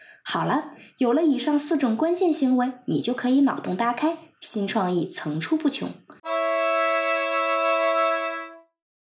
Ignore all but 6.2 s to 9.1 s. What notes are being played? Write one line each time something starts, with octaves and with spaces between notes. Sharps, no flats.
E4 C#5 E5